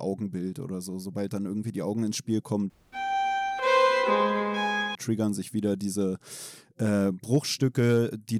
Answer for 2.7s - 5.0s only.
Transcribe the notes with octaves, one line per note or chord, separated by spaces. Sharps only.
G5
B4 C5
G#3
G#5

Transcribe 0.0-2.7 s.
Augenbild oder so. Sobald dann irgendwie die Augen ins Spiel kommen,